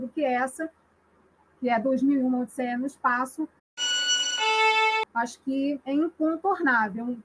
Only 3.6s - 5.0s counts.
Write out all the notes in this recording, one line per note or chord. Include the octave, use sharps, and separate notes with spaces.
F#6
A4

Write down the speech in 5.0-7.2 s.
acho que é incontornável.